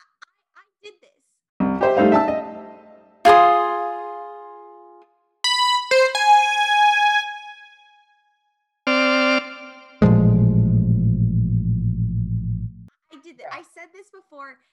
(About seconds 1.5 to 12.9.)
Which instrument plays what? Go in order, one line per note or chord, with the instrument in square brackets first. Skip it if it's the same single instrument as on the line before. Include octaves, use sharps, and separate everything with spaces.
[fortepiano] C2
G4 C5 E5
G3 A3 D#4 C5 F5
E5 A5 E6
D#5
[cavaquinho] F4 G#4 C6 D#6
[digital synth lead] B5
C5
G#5
[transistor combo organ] C4 D5 F6
[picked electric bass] A1 A#2 F3 G#3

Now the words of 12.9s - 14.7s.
I did this. Yeah. I said this before.